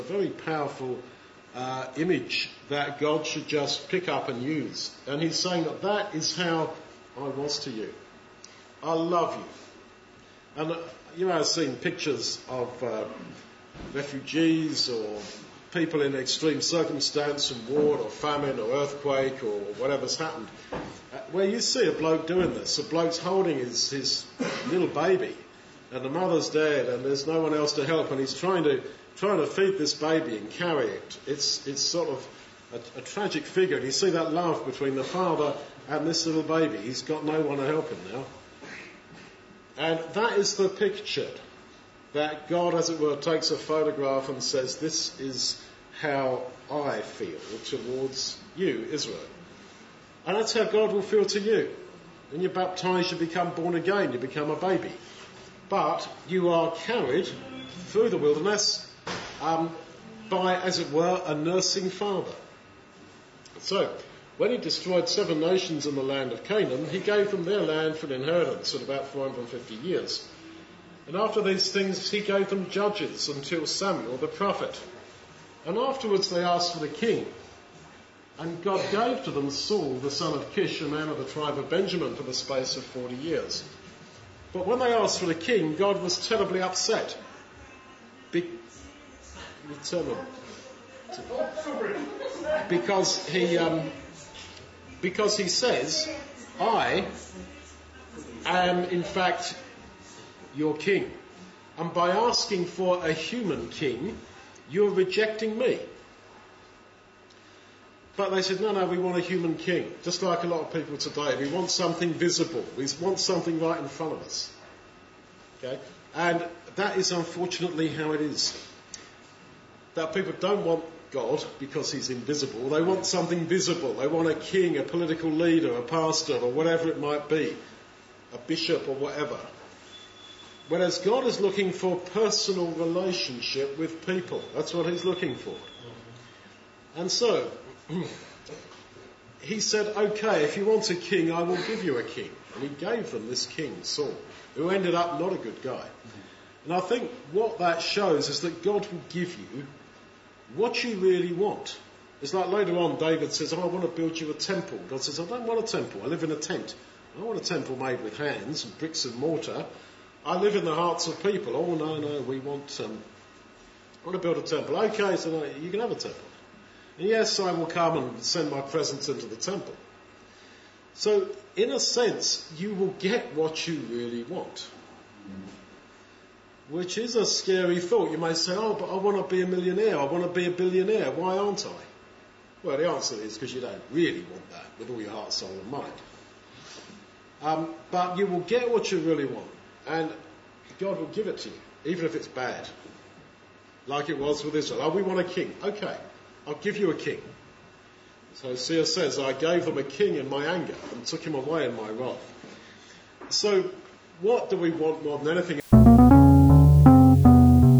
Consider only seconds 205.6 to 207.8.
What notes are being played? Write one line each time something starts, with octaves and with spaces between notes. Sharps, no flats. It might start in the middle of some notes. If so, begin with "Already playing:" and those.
C#2 B2 A3
A#3
B3
E2 C#3 C#4
D#2 D3
F#2 C#3 C4
E2 C3 B3
C3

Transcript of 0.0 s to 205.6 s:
very powerful uh, image that God should just pick up and use and he's saying that that is how I was to you I love you. And uh, you may have seen pictures of uh, refugees or people in extreme circumstance from war or famine or earthquake or whatever's happened, uh, where you see a bloke doing this. A bloke's holding his, his little baby and the mother's dead and there's no one else to help and he's trying to, trying to feed this baby and carry it. It's, it's sort of a, a tragic figure and you see that love between the father and this little baby. He's got no one to help him now. And that is the picture that God, as it were, takes a photograph and says, This is how I feel towards you, Israel. And that's how God will feel to you. When you're baptized, you become born again, you become a baby. But you are carried through the wilderness um, by, as it were, a nursing father. So, when he destroyed seven nations in the land of Canaan, he gave them their land for an inheritance in about 450 years. And after these things, he gave them judges until Samuel the prophet. And afterwards they asked for the king. And God gave to them Saul, the son of Kish, a man of the tribe of Benjamin, for the space of 40 years. But when they asked for the king, God was terribly upset. Be- because he, um, because he says, I am in fact your king. And by asking for a human king, you're rejecting me. But they said, no, no, we want a human king. Just like a lot of people today. We want something visible. We want something right in front of us. Okay? And that is unfortunately how it is. That people don't want God because he's invisible. They want something visible. They want a king, a political leader, a pastor, or whatever it might be, a bishop or whatever. Whereas God is looking for personal relationship with people. That's what he's looking for. And so, he said, okay, if you want a king, I will give you a king. And he gave them this king, Saul, who ended up not a good guy. And I think what that shows is that God will give you what you really want. It's like later on David says, oh, I want to build you a temple. God says, I don't want a temple. I live in a tent. I want a temple made with hands and bricks and mortar. I live in the hearts of people. Oh no, no, we want, um, I want to build a temple. Okay, so no, you can have a temple. Yes, I will come and send my presence into the temple. So, in a sense, you will get what you really want which is a scary thought. You may say, oh, but I want to be a millionaire. I want to be a billionaire. Why aren't I? Well, the answer is because you don't really want that with all your heart, soul, and mind. Um, but you will get what you really want, and God will give it to you, even if it's bad. Like it was with Israel. Oh, we want a king. Okay, I'll give you a king. So Hosea says, I gave them a king in my anger and took him away in my wrath. So, what do we want more than anything